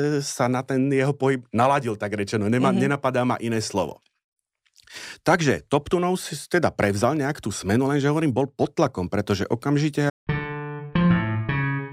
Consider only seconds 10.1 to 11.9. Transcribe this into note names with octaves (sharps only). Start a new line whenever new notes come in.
D3
F3
A2
C#3